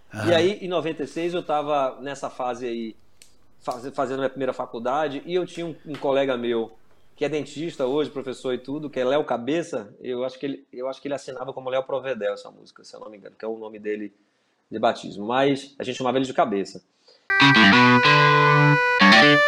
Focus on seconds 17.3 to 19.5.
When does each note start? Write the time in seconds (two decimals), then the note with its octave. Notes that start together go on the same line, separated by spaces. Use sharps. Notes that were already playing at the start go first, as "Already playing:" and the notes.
Already playing: G4
17.42 C#3
17.56 A2
17.62 G2
17.72 B2 B4
18.05 D3
19.00 G2 C#5
19.12 A2
19.16 D5
19.22 D3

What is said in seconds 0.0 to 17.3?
E aí, em 96, eu estava nessa fase aí fazendo minha primeira faculdade e eu tinha um, um, colega meu que é dentista hoje, professor e tudo, que é Léo Cabeça. Eu acho que ele, eu acho que ele assinava como Léo Provedel essa música, se eu não me engano, que é o nome dele de batismo. Mas a gente chamava ele de Cabeça.